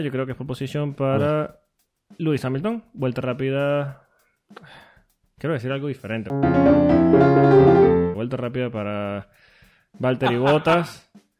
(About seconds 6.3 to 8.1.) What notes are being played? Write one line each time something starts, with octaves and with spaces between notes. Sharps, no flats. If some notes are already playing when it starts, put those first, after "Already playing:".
Already playing: C#3
F2 F4
C#4
F2 D4
F2 E4
C#3
F4
C#3
F4
G4
F2
F4
G4
F2 A4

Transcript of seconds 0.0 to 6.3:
yo creo que es pole position para Lewis Hamilton, vuelta rápida... Quiero decir algo diferente,